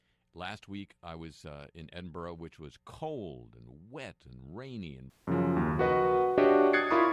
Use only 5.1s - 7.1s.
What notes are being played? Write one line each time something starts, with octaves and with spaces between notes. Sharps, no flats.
F#2 C#3 F3
D#2
F#4 A#4 B4 D#5 F#5
D4 F#4 G4 C#5 D#5 E5
D#6 F#6 G#6 A6 C7 C#7
E4 F4 A#4 B5 C#6 D#6